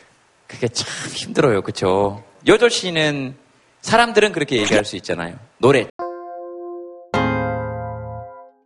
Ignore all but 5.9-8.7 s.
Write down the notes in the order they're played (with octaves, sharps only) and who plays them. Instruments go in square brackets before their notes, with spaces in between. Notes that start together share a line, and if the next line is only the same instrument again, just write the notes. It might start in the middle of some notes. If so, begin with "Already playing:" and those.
[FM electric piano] F4 C5
[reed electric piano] D#2 A2 A5 [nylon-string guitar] C4 G#4 [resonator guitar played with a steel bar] C5 [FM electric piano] F5 B5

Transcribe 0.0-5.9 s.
그게 참 힘들어요. 그쵸? 여조 씨는 사람들은 그렇게 얘기할 수 있잖아요. 노래